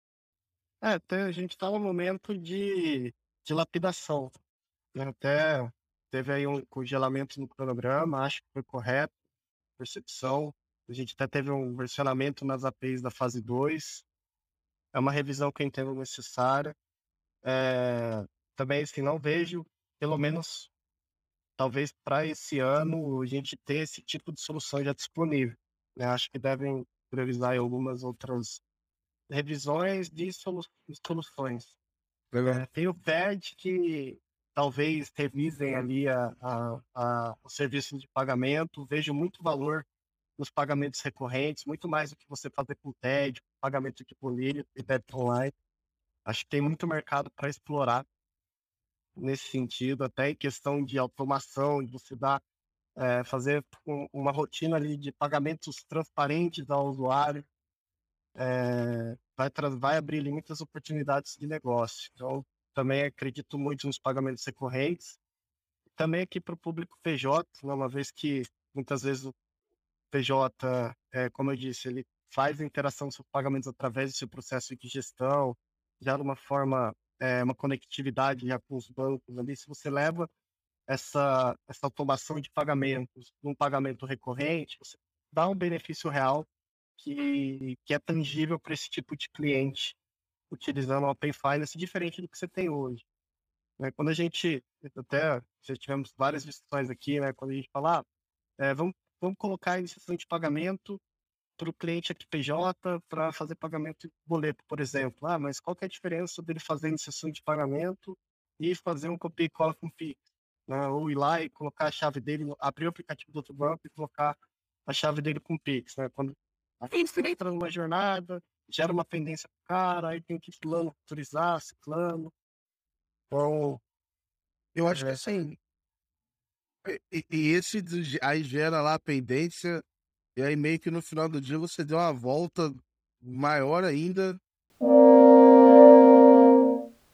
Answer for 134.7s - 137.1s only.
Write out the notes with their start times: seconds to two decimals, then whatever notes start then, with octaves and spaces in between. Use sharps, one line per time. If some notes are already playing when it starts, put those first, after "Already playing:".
134.84 A#3 C4 D5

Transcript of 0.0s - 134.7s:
É, até a gente está no momento de, de lapidação. Né? Até teve aí um congelamento no cronograma, acho que foi correto, percepção. A gente até teve um versionamento nas APIs da fase 2. É uma revisão que eu entendo necessária. É, também, assim, não vejo, pelo menos, talvez para esse ano, a gente ter esse tipo de solução já disponível. Né? Acho que devem priorizar algumas outras revisões de solu soluções. É, tem o PED que talvez revisem ali a, a, a, o serviço de pagamento. Vejo muito valor nos pagamentos recorrentes, muito mais do que você fazer com TED, pagamento de boleto e débito online. Acho que tem muito mercado para explorar nesse sentido, até em questão de automação, de você dar, é, fazer um, uma rotina ali de pagamentos transparentes ao usuário, é, vai, vai abrir muitas oportunidades de negócio. Então, também acredito muito nos pagamentos recorrentes. Também aqui para o público PJ, né, uma vez que muitas vezes o PJ, é, como eu disse, ele faz a interação com os pagamentos através do seu processo de gestão, já de uma forma é, uma conectividade já com os bancos ali, se você leva essa, essa automação de pagamentos num pagamento recorrente, você dá um benefício real que, que é tangível para esse tipo de cliente utilizando o Open Finance diferente do que você tem hoje. Né? Quando a gente, até já tivemos várias discussões aqui, né? quando a gente fala, ah, é, vamos, vamos colocar a iniciação de pagamento para o cliente aqui PJ para fazer pagamento de boleto, por exemplo. Ah, mas qual que é a diferença dele fazer iniciação de pagamento e fazer um copia e cola com Pix? Né? Ou ir lá e colocar a chave dele, abrir o aplicativo do outro banco e colocar a chave dele com Pix. Né? Quando a gente entra numa jornada, gera uma pendência pro cara, aí tem que plano autorizar, ciclano. Então, eu acho é. que assim. E, e esse aí gera lá a pendência e aí meio que no final do dia você deu uma volta maior ainda